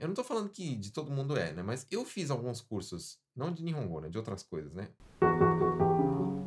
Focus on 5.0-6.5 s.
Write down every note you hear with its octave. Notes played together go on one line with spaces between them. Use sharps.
E2 F#4
E2 F#4
E2 F#4
E2 G4
C#3
F#3